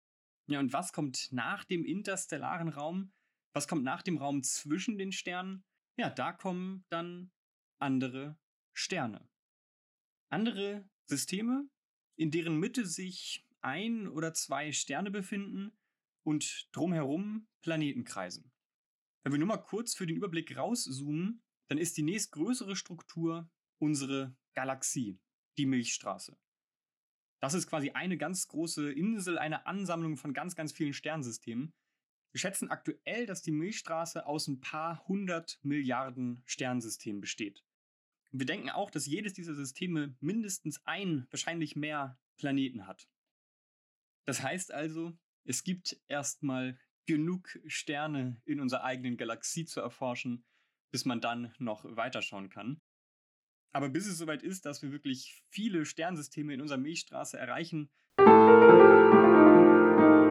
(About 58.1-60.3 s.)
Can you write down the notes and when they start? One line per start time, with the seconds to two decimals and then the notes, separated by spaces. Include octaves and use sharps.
58.18 G4
58.26 A2 A4
58.47 A#4
58.62 A#4
58.69 F3 A4
58.79 G4
58.91 A4
59.12 A2 G4
59.24 F4
59.35 D#4
59.46 F4
59.55 F3
59.98 A2 D#4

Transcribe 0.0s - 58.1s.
Ja, und was kommt nach dem interstellaren Raum? Was kommt nach dem Raum zwischen den Sternen? Ja, da kommen dann andere Sterne. Andere Systeme, in deren Mitte sich ein oder zwei Sterne befinden und drumherum Planeten kreisen. Wenn wir nur mal kurz für den Überblick rauszoomen, dann ist die nächstgrößere Struktur unsere Galaxie, die Milchstraße. Das ist quasi eine ganz große Insel, eine Ansammlung von ganz, ganz vielen Sternsystemen. Wir schätzen aktuell, dass die Milchstraße aus ein paar hundert Milliarden Sternsystemen besteht. Und wir denken auch, dass jedes dieser Systeme mindestens ein, wahrscheinlich mehr Planeten hat. Das heißt also, es gibt erstmal genug Sterne in unserer eigenen Galaxie zu erforschen, bis man dann noch weiterschauen kann. Aber bis es soweit ist, dass wir wirklich viele Sternsysteme in unserer Milchstraße erreichen,